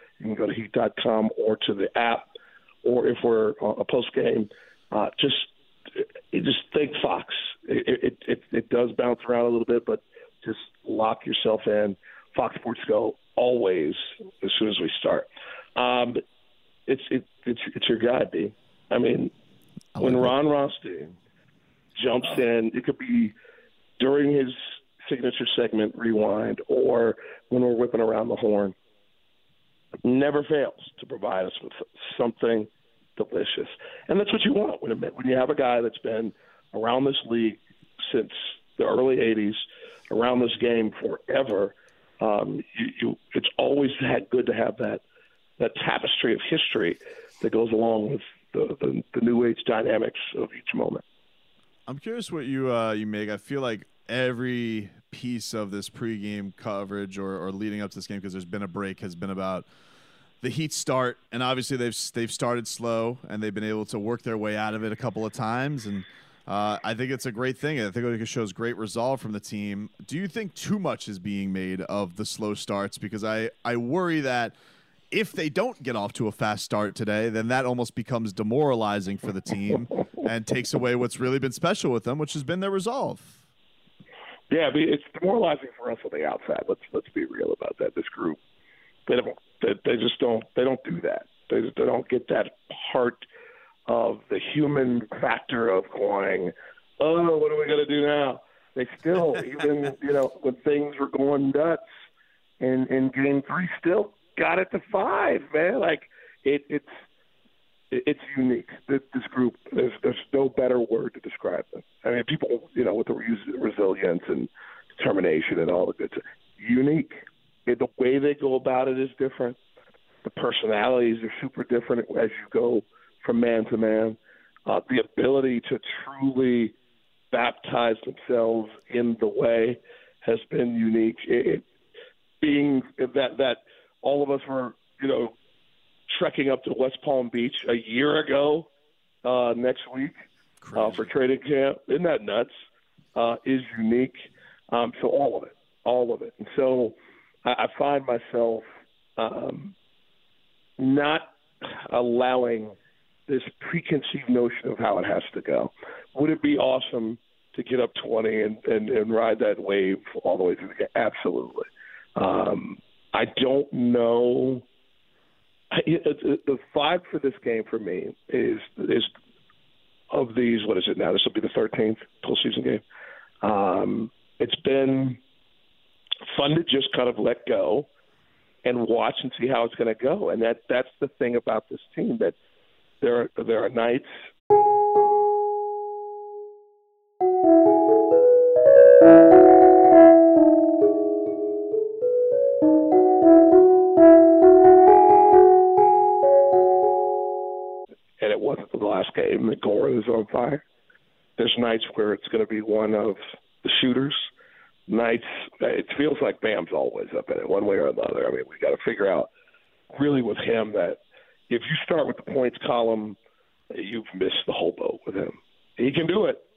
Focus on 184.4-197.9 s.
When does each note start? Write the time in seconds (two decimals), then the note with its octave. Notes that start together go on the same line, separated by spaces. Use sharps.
184.50 G#4 G#5
184.95 G#4 G#5
187.21 F#4 F#5
187.43 E4 E5
187.66 G#4 G#5
187.88 A4
188.11 B4
188.56 D#5
188.66 C#5
188.76 B4
188.85 C#5
189.01 E4 E5
189.31 F#4 F#5
189.61 F#4 F#5
189.84 F#5
189.91 E4 E5
190.36 D#4 D#5
190.81 G#4
191.26 G#4
191.72 A4
192.02 B4
192.32 C#5
192.62 D#4 D#5
192.92 F#4 F#5
193.22 E4 E5
193.52 F#4 F#5
193.97 E4 E5
194.42 F#4 F#5
194.64 F#4 F#5
194.87 G#4 G#5
195.10 G#4 G#5
195.33 F#4 F#5
195.77 G#4 G#5
196.23 C#5
196.53 F#4 F#5
196.83 G#4 G#5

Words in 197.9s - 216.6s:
and it wasn't the last game that Goran is on fire. There's nights where it's going to be one of the shooters. Nights, it feels like Bam's always up in it, one way or another. I mean, we got to figure out really with him that if you start with the points column, you've missed the whole boat with him. He can do it,